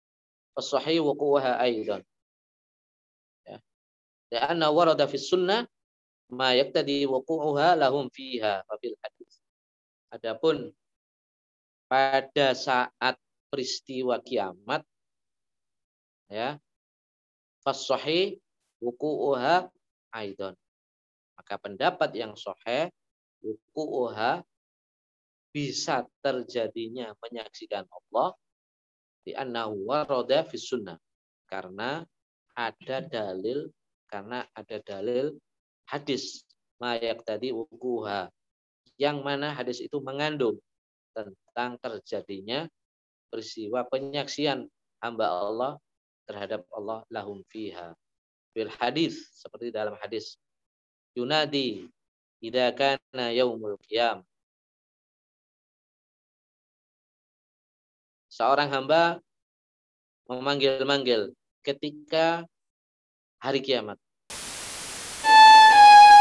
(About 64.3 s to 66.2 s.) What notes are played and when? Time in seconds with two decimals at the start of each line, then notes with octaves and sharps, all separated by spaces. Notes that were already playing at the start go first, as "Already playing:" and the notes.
65.27 A5
65.74 G#5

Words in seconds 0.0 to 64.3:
As-sahih wuquha aidan. Ya. Karena warada fi sunnah ma yaktadi wuquha lahum fiha wa fil hadis. Adapun pada saat peristiwa kiamat ya Fasohi wuku'uha aidon. Maka pendapat yang sohe wuku'uha bisa terjadinya menyaksikan Allah di annahu sunnah. Karena ada dalil karena ada dalil hadis mayak tadi wukuha yang mana hadis itu mengandung tentang terjadinya peristiwa penyaksian hamba Allah terhadap Allah lahum fiha. Bil hadis seperti dalam hadis yunadi idza kana yaumul qiyam. Seorang hamba memanggil-manggil ketika hari kiamat.